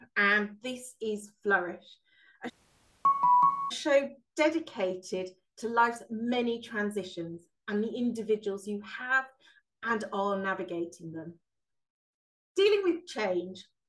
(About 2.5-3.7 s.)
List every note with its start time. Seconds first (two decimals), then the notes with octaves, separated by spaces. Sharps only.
3.05 C#6
3.23 B5
3.43 C#6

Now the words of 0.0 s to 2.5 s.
and this is Flourish, a